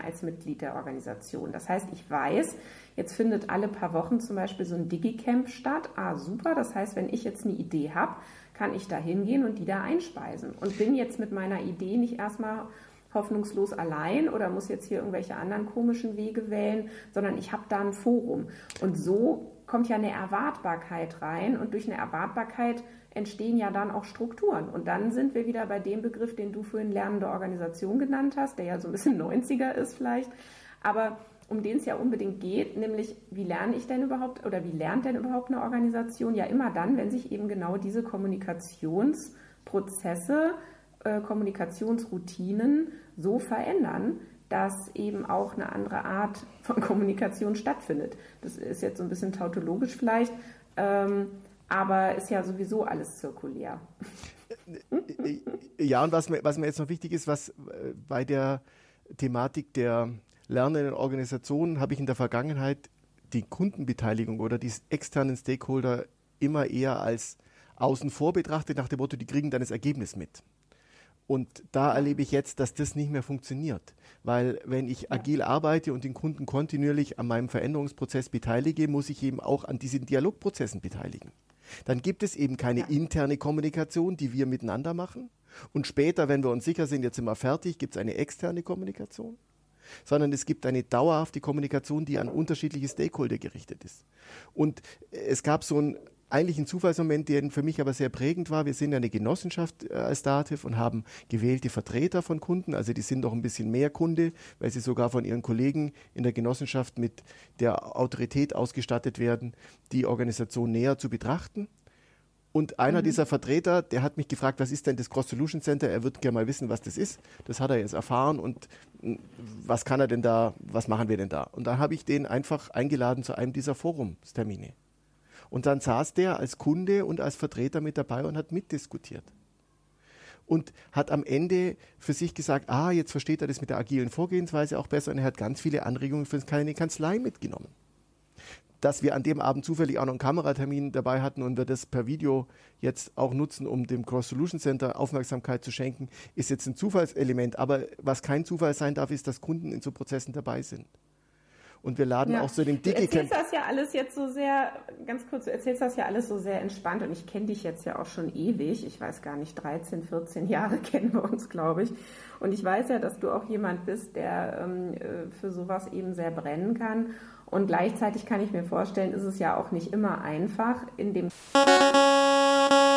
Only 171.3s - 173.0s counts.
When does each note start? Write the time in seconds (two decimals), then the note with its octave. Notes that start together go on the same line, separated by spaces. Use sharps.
171.55 C#4
171.67 C#4 F#4
171.80 C#4
171.94 C#4
172.71 C#4